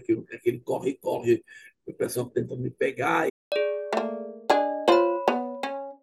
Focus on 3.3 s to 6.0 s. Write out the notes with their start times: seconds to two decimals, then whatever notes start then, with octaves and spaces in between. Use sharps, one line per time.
3.52 G#4 D5
3.93 A3 A#3
4.50 D4 G#4 D#5
4.88 F4 C5 C#5 B5
5.28 B3
5.63 C#4